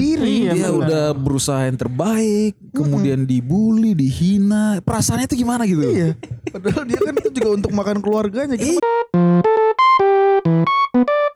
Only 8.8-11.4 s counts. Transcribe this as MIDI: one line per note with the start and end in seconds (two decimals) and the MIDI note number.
8.83 9.02 70
9.14 9.41 53
9.44 9.57 69
9.57 9.71 69
9.79 9.97 84
9.99 10.39 67
10.45 10.64 52
10.67 10.85 85
10.94 11.03 59
11.08 11.28 74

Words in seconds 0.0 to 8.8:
diri. Iya, dia benar. udah berusaha yang terbaik, kemudian dibully, dihina. Perasaannya itu gimana gitu? Iya. Padahal dia kan itu juga untuk makan keluarganya gitu.